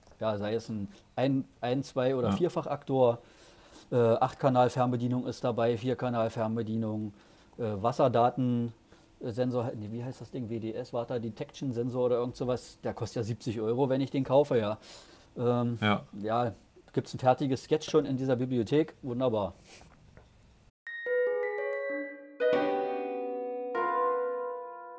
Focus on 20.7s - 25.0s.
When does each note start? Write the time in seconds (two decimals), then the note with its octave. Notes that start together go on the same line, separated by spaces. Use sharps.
20.87 A#6
21.06 B4
21.27 G#4
21.43 B6
21.58 C#5
21.73 B6
21.90 D4
22.40 B4 D#5
22.53 B3 C#4 D4 F#4 G4
23.75 F4 A#4 B4